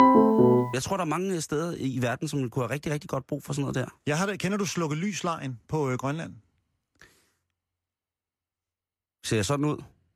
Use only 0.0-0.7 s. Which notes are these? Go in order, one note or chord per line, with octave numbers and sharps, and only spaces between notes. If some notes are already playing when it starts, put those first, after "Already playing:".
Already playing: C4 B5
A3
B2